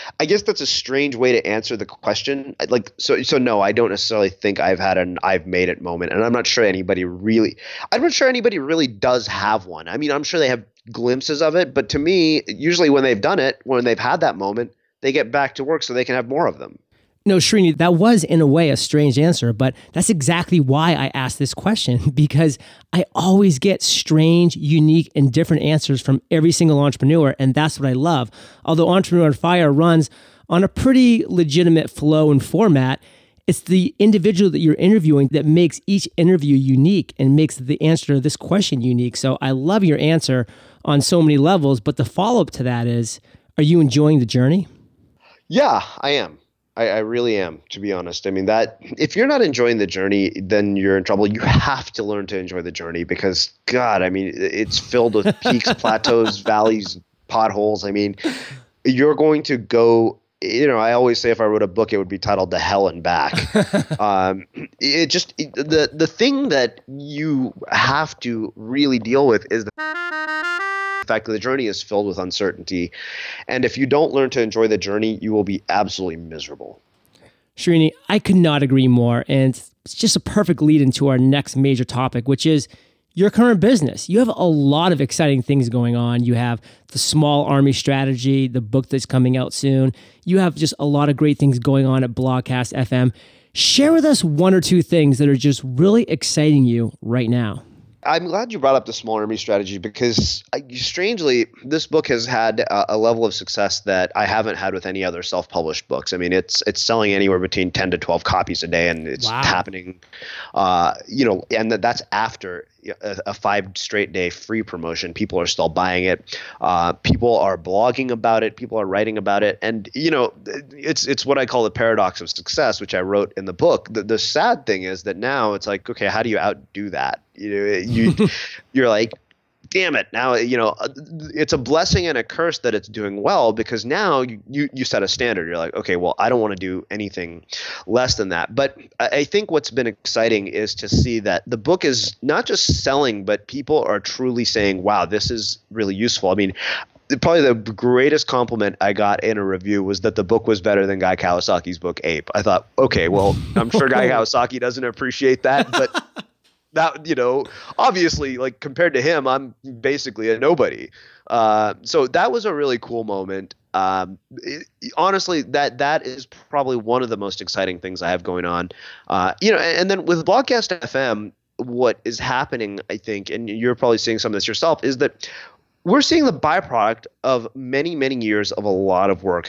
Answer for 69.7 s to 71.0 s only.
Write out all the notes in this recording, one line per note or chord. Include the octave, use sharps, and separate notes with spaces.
D#4
F4
D#4
D#4
F4
G4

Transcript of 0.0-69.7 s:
i guess that's a strange way to answer the question. Like so so no i don't necessarily think i've had an i've made it moment and i'm not sure anybody really i'm not sure anybody really does have one. I mean i'm sure they have glimpses of it but to me usually when they've done it when they've had that moment they get back to work so they can have more of them no, Srini, that was in a way a strange answer, but that's exactly why I asked this question because I always get strange, unique, and different answers from every single entrepreneur, and that's what I love. Although Entrepreneur on Fire runs on a pretty legitimate flow and format, it's the individual that you're interviewing that makes each interview unique and makes the answer to this question unique. So I love your answer on so many levels, but the follow up to that is are you enjoying the journey? Yeah, I am. I, I, really am, to be honest. I mean, that if you're not enjoying the journey, then you're in trouble. You have to learn to enjoy the journey because, God, I mean, it's filled with peaks, plateaus, valleys, potholes. I mean, you're going to go. You know, I always say if I wrote a book, it would be titled "The Hell and Back." um, it just it, the the thing that you have to really deal with is the